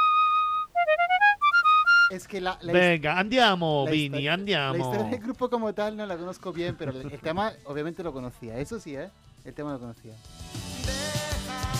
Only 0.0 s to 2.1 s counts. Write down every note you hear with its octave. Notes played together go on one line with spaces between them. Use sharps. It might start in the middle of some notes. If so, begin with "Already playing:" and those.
Already playing: D#6
F5
D#5
F5
F#5
G#5
D6
F6
D#6
F6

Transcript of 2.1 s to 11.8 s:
Es que la, la Venga, andiamo, la Vini, historia- andiamo. La historia del grupo como tal no la conozco bien, pero el, el tema obviamente lo conocía. Eso sí, ¿eh? El tema lo conocía.